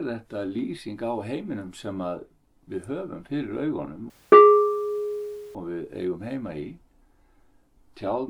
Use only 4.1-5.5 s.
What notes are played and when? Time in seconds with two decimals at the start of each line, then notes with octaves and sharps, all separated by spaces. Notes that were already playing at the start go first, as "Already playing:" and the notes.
4.32 G#4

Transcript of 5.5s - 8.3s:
og við eigum heima í tjáð